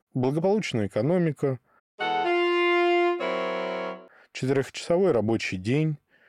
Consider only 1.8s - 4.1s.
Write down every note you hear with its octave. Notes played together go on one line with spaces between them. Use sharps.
E2 G#3 A4 F#5
F4
F#3 C4 E4 A#4 C#5